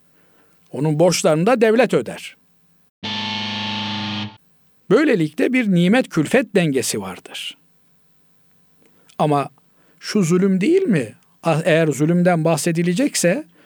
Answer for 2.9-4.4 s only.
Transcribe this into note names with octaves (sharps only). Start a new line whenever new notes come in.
G#2 A4